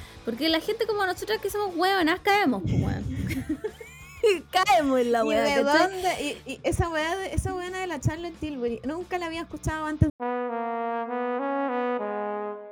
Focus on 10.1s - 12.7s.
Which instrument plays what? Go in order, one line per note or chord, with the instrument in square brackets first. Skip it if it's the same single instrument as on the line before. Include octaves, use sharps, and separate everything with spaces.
[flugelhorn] B3
A#3
B3
C#4
B3
G#3